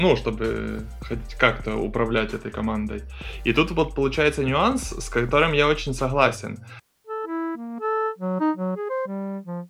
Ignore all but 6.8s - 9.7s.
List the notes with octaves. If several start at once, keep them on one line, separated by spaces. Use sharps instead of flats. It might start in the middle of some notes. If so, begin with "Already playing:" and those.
A4
E4
A#3
A4
F#3
D#4
F#3
G#4
C5
G3
F3